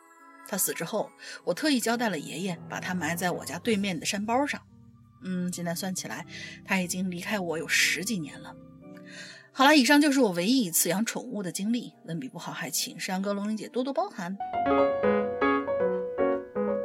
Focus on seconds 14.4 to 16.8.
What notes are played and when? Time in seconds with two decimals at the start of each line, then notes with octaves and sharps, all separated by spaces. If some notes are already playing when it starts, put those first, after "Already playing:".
Already playing: F#5
14.53 F5
14.66 C#4 G#4
14.78 C#5
15.03 G#3 B4
15.41 C#4 G#4 C#5
15.67 C#5
15.80 F#3 B4
16.18 A#3 C#4 F#4 C#5
16.55 G#3 B4
16.68 C#5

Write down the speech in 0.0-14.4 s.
他死之后，我特意交代了爷爷，把他埋在我家对面的山包上。嗯，现在算起来，他已经离开我有十几年了。好了，以上就是我唯一一次养宠物的经历，文笔不好，还请山哥、龙玲姐多多包涵。